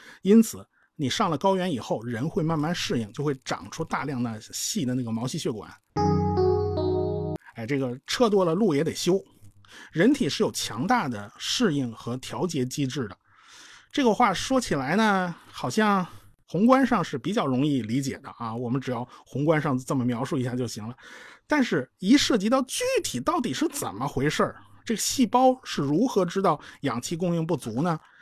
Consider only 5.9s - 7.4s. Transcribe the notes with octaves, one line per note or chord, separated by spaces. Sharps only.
F#2 D#3 G#4
F#4
D#4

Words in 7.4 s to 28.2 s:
哎，这个车多了路也得修。人体是有强大的适应和调节机制的。这个话说起来呢，好像宏观上是比较容易理解的啊，我们只要宏观上这么描述一下就行了。但是，一涉及到具体到底是怎么回事这个细胞是如何知道氧气供应不足呢？